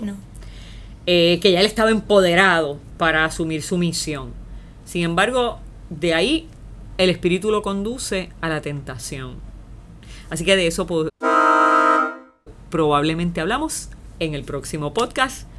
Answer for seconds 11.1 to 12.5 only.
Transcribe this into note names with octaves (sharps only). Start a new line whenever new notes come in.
C4 D#4 E4 A#4